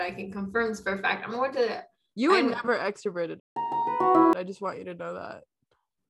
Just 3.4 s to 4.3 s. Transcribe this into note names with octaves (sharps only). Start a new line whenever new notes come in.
A#5
A#5
B4
F#4
E4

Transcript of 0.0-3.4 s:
I can confirm this for a fact. I'm going to. You were I'm- never extroverted.